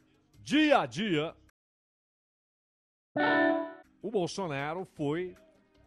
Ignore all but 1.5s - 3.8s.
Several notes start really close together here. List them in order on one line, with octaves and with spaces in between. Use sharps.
D4 F#4 A4 A#4 E4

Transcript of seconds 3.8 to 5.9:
o Bolsonaro foi